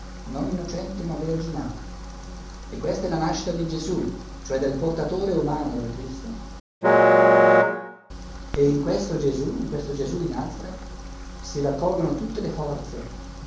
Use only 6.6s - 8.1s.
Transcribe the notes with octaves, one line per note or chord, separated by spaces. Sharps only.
A#2 F#3 G#3